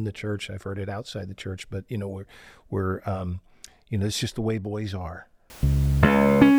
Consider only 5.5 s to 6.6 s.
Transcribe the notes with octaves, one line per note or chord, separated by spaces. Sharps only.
C#2
C#2
C#4